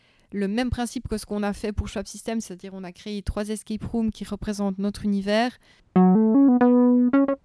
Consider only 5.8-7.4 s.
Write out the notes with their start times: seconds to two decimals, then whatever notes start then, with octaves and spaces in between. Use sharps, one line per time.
5.96 F#3
6.15 A3
6.35 C#4
6.48 B3
6.61 B3
7.13 C#4
7.28 C#4